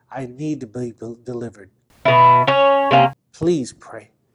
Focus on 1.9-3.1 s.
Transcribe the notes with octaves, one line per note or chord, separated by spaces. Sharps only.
B2 E4
C#4 C#5
C3 A#3 C#4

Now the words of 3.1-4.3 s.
Please pray.